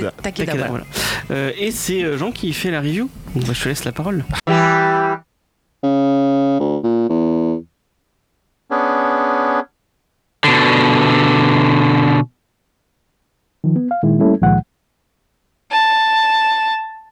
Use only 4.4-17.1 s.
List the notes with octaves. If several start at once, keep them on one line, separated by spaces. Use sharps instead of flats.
E3 G3 G4
C#3
D2
A#2
E2
B3 C#4 D4 G#4
B2 D3
D#3 F3
B3
F5
A#2 D#3 G#3 E4
G3 A3 A#3 C#4 E4 A4
C#2 A#2 D#3 F3 G#3 F#5
A5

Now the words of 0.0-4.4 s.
Kane- Takeda, Takeda, voilà. voilà. Euh, et c'est Jean qui fait la review. Bah, je te laisse la parole.